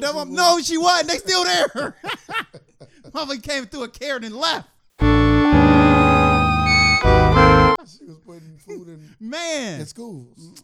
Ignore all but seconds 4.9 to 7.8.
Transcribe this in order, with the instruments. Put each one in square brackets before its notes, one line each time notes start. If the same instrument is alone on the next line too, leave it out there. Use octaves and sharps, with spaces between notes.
[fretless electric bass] A1 [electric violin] D4 [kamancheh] A4 C#6
[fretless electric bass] D#2 G#2 [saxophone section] G#3 B3 C#4 [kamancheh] G5 D#6
[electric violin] C#7
[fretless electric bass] G#1 D#2 [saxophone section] G3 B3 D#4 [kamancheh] F#4 D6 [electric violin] B4
[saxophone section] D#3 A#3 C4 [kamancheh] A4 [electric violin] C6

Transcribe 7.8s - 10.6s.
she was putting food in, Man, in schools.